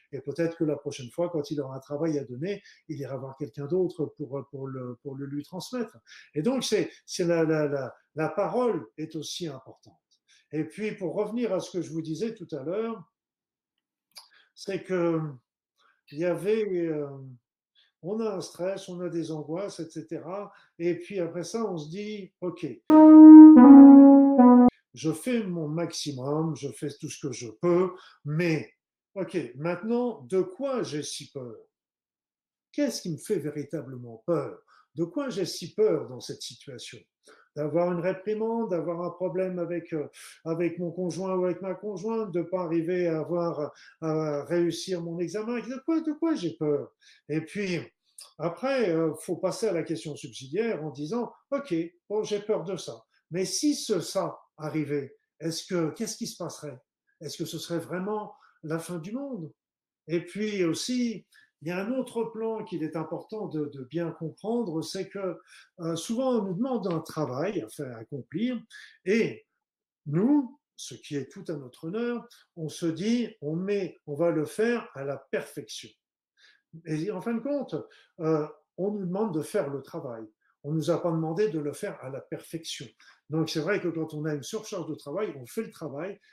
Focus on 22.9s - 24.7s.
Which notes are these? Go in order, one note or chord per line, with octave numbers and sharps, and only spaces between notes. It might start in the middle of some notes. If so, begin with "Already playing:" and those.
Already playing: D#4
B3
C#4
B3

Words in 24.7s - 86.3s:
je fais mon maximum, je fais tout ce que je peux, mais ok, maintenant, de quoi j'ai si peur? Qu'est-ce qui me fait véritablement peur? De quoi j'ai si peur dans cette situation? D'avoir une réprimande, d'avoir un problème avec euh, avec mon conjoint ou avec ma conjointe, de pas arriver à avoir à réussir mon examen. De quoi de quoi j'ai peur? Et puis après, euh, faut passer à la question subsidiaire en disant ok, bon j'ai peur de ça. Mais si ce ça arrivait, est-ce que qu'est-ce qui se passerait? Est-ce que ce serait vraiment la fin du monde? Et puis aussi, il y a un autre plan qu'il est important de, bien comprendre, c'est que euh, souvent on nous demande un travail à faire accomplir et nous, ce qui est tout à notre honneur, on se dit on met, on va le faire à la perfection. Et en fin de compte, euh, on nous demande de faire le travail. On nous a pas demandé de le faire à la perfection. Donc c'est vrai que quand on a une surcharge de travail, on fait le travail,